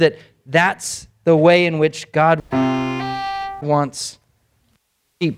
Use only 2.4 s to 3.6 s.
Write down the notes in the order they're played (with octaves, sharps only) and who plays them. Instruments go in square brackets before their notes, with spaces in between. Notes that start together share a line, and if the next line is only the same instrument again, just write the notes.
[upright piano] C3 [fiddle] F4
[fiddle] G4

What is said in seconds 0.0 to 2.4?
that that's the way in which God